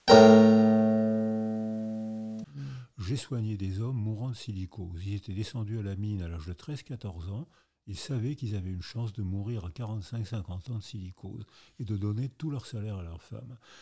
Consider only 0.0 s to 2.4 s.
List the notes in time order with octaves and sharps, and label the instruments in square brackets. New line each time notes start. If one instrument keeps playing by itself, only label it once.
[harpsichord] A2 A#4 G5